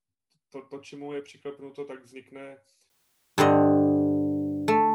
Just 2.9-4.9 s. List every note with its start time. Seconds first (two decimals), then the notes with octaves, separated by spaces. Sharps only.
3.38 G2 D3 C4 D#5
4.68 A3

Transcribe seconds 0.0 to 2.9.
to, to, čemu je přiklepnuto, tak vznikne